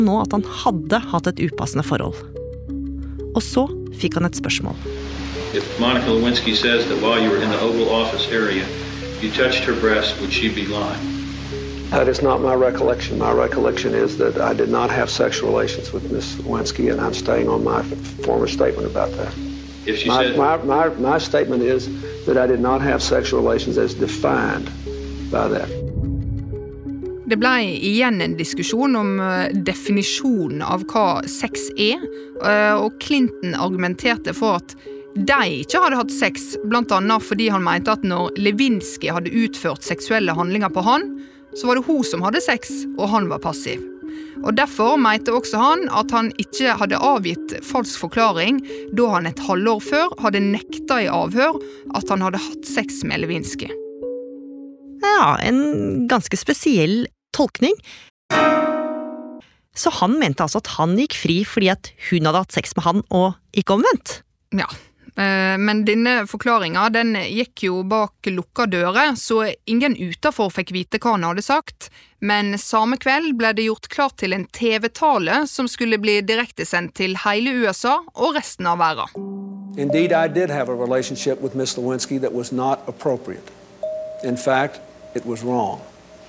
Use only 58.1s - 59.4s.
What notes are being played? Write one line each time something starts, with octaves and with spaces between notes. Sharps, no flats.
B3 C4 D4 D#4 F4 F#4